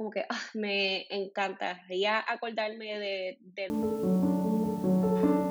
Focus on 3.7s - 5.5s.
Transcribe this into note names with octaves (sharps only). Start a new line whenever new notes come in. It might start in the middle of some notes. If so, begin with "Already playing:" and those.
Already playing: A3 D4
A4
F#3
D4
A3
A4
F#3
A4
D4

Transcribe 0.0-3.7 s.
como que ah, me encantaría acordarme de, de